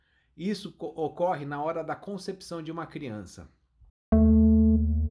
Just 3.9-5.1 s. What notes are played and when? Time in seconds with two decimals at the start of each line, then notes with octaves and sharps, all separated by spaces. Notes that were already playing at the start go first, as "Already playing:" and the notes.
4.12 D#2 A3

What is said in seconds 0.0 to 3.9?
Isso ocorre na hora da concepção de uma criança.